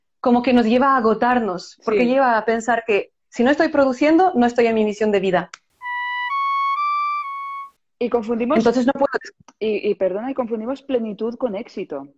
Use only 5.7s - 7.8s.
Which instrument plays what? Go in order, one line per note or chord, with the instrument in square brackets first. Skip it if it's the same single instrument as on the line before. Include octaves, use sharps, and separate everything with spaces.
[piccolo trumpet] B5
C#6
D6
C#6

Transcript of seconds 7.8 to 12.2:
Y confundimos. Entonces no puedo. Y, y, perdona, y confundimos plenitud con éxito.